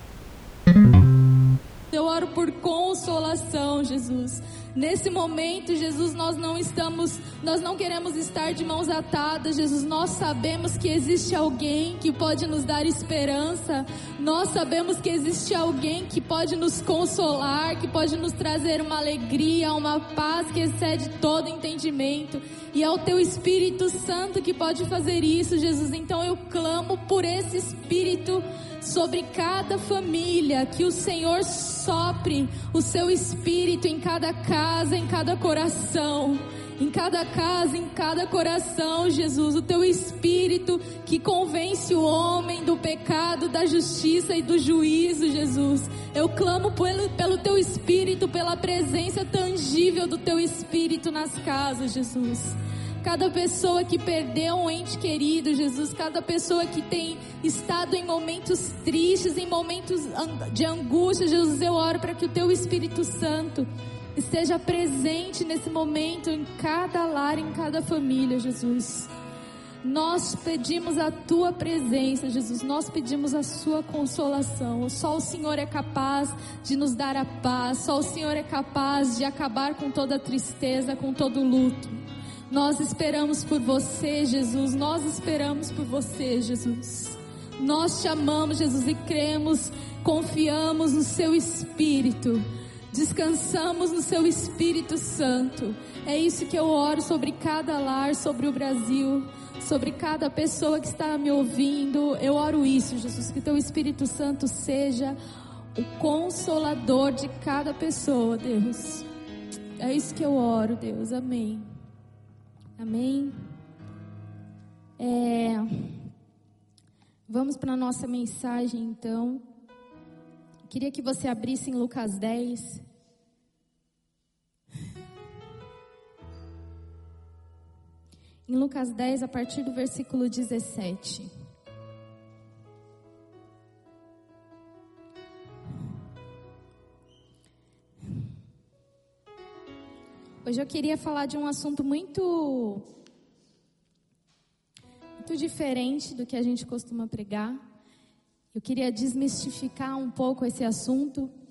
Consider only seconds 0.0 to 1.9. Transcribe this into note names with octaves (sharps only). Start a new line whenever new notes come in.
F3
G#3
B2
F#2
C3